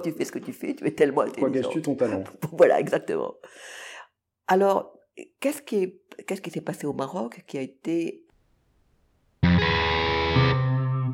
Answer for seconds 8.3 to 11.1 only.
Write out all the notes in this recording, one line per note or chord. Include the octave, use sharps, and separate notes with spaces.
F2
G#4 B4
C3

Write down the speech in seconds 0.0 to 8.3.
tu fais ce que tu fais? Tu es tellement intelligente. Pourquoi gâches-tu ton talent? Voilà, exactement. Alors, qu'est-ce qui qu'est-ce qui s'est passé au Maroc qui a été